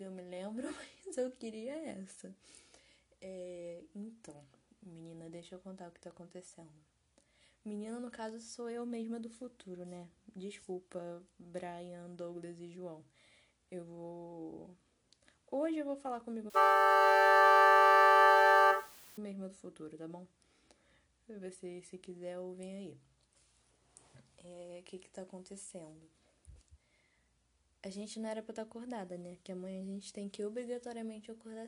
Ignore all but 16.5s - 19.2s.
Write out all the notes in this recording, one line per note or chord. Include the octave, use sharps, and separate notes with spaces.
G4 A4 D5